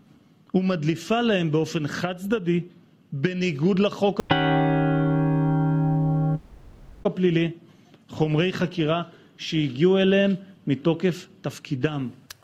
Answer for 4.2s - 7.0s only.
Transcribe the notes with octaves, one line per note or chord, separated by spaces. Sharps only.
D#3 C#4 G4 F#5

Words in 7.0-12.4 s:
הפלילי, חומרי חקירה שהגיעו אליהם מתוקף תפקידם.